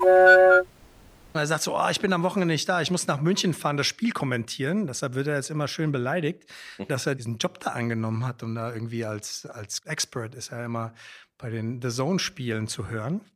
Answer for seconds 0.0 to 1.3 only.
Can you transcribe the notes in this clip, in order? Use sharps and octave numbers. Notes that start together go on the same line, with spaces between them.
F#4 C#5 B5
F#6
F6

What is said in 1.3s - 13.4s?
weil er sagt so, oh, ich bin am Wochenende nicht da, ich muss nach München fahren, das Spiel kommentieren. Deshalb wird er jetzt immer schön beleidigt, dass er diesen Job da angenommen hat, um da irgendwie als, als Expert ist er immer bei den The Zone-Spielen zu hören.